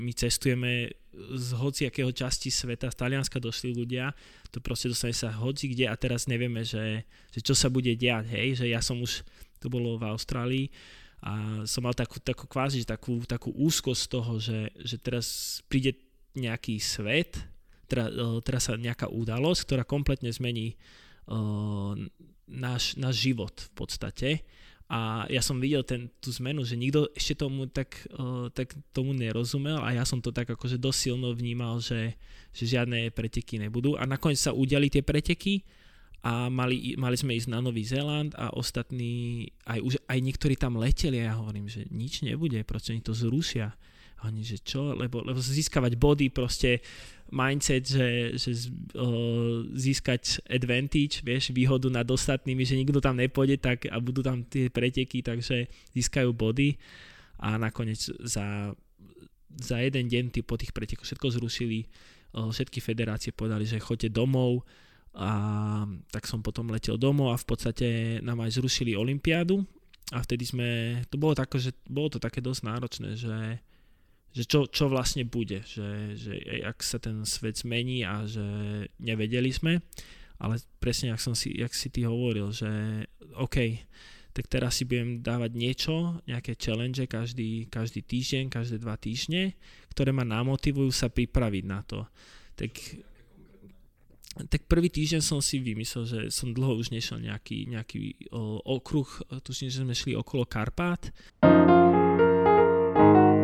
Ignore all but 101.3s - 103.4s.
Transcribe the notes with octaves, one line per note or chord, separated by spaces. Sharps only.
F#2 F3 D#4
F4
G#4
A#4
G#4
A#4
G#2 D#3 G#4
F#4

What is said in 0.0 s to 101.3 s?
my cestujeme z hociakého časti sveta, z Talianska došli ľudia, to proste dostane sa hoci kde a teraz nevieme, že, že čo sa bude diať, hej, že ja som už to bolo v Austrálii a som mal takú, takú kvázi takú, takú úzkosť toho, že, že teraz príde nejaký svet, teda, teraz sa nejaká udalosť, ktorá kompletne zmení uh, náš, náš život v podstate. A ja som videl ten, tú zmenu, že nikto ešte tomu tak, uh, tak tomu nerozumel a ja som to tak akože dosilno vnímal, že, že žiadne preteky nebudú. A nakoniec sa udiali tie preteky a mali, mali sme ísť na Nový Zéland a ostatní, aj, aj niektorí tam leteli a ja hovorím, že nič nebude, proste oni to zrušia. A oni, že čo, lebo, lebo získavať body, proste mindset, že, že uh, získať advantage, vieš, výhodu nad ostatnými, že nikto tam nepôjde tak a budú tam tie preteky, takže získajú body. A nakoniec za, za jeden deň tí, po tých pretekoch všetko zrušili, uh, všetky federácie povedali, že choďte domov, a tak som potom letel domov a v podstate nám aj zrušili Olympiádu a vtedy sme, to bolo, tako, že, bolo to také dosť náročné, že, že čo, čo vlastne bude, že, že ak sa ten svet zmení a že nevedeli sme, ale presne, jak, som si, jak si ty hovoril, že OK, tak teraz si budem dávať niečo, nejaké challenge každý, každý týždeň, každé dva týždne, ktoré ma namotivujú sa pripraviť na to. Tak tak prvý týždeň som si vymyslel, že som dlho už nešiel nejaký, nejaký o, okruh, tuším, že sme šli okolo Karpát,